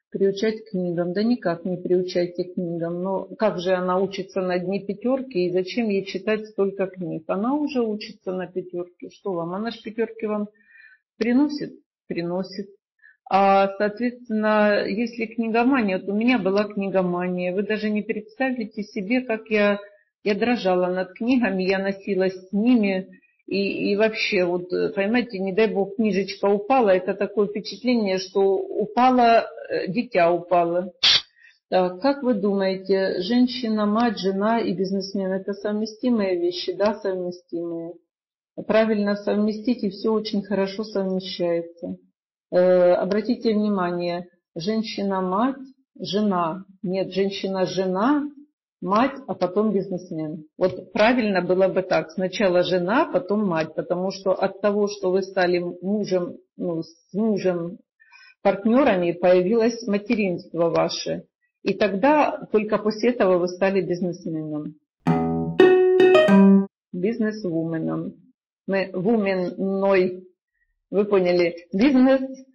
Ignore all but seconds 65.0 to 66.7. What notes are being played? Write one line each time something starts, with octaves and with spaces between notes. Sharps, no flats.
E2
F#4
F#4
D#5
G3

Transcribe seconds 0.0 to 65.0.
Приучать к книгам? Да никак не приучайте к книгам. Но как же она учится на дне пятерки и зачем ей читать столько книг? Она уже учится на пятерке. Что вам? Она же пятерки вам приносит? Приносит. А, соответственно, если книгомания, вот у меня была книгомания, вы даже не представляете себе, как я, я дрожала над книгами, я носилась с ними, и, и вообще, вот, э, понимаете, не дай бог, книжечка упала, это такое впечатление, что упало, э, дитя упало. Так, как вы думаете, женщина, мать, жена и бизнесмен– это совместимые вещи? Да, совместимые. Правильно совместить, и все очень хорошо совмещается. Э, обратите внимание, женщина-мать, жена. Нет, женщина-жена, мать, а потом бизнесмен. Вот правильно было бы так. Сначала жена, потом мать. Потому что от того, что вы стали мужем, ну, с мужем партнерами появилось материнство ваше. И тогда только после этого вы стали бизнесменом,